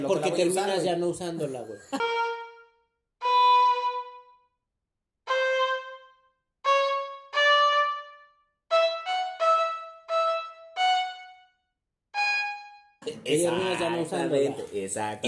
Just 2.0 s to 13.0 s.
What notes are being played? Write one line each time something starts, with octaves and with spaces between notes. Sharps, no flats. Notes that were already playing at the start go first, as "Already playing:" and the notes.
Already playing: A#4
B4
C5
C#5
D5
E5
F#5
E5
E5
F#5
G#5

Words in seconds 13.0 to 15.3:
Y terminas ya no usándola. Exactamente.